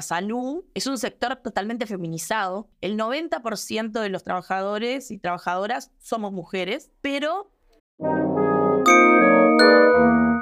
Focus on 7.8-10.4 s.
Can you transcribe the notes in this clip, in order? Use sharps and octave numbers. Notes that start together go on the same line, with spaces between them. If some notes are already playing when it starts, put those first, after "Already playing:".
G2 D#3 F#3 C4 D#4
G#4
A#3 D#4 F4 C5 D#6 C#7 D7
D3 F#3 C#5
G#3 G#4 B4 D5 F#6
E2 A#3